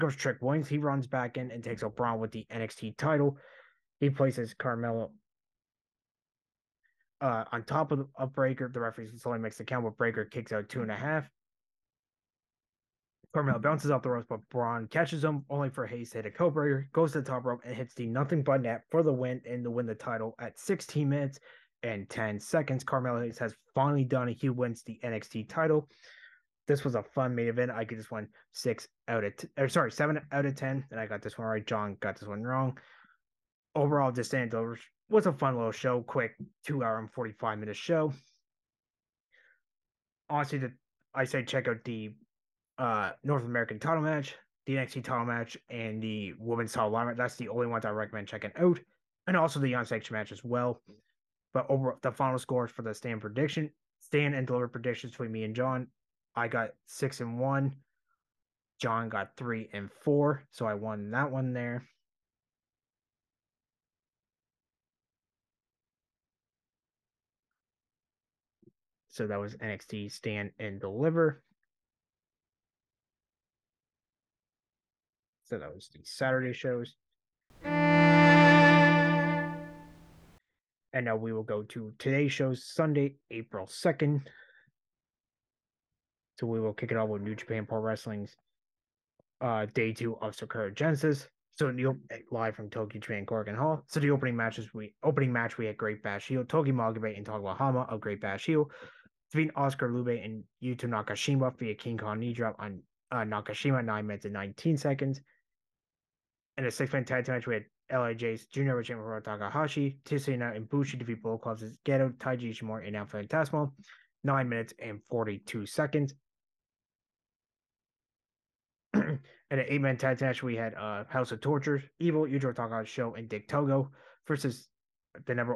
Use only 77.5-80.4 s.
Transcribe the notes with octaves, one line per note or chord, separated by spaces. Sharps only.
E3 D4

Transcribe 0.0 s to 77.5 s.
comes Trick Williams. He runs back in and takes out Bron with the NXT title. He places Carmelo uh, on top of, the, of Breakker. The referee slowly makes the count, but Breakker kicks out two and a half. Carmel bounces off the ropes, but Bron catches him only for Hayes to hit a codebreaker, goes to the top rope and hits the nothing but net for the win and to win the title at 16 minutes and 10 seconds. Carmelo Hayes has finally done it. He wins the NXT title. this was a fun main event. I get this one six out of t- or sorry seven out of ten, and I got this one right. John got this one wrong. Overall, this was a fun little show, quick two hour and forty five minute show. Honestly, the, I say check out the uh, North American title match, the NXT title match, and the women's title match. That's the only ones I recommend checking out, and also the unsanctioned match as well. But over the final scores for the stand prediction, stand and deliver predictions between me and John. I got six and one. John got three and four. So I won that one there. So that was NXT Stand and Deliver. So that was the Saturday shows.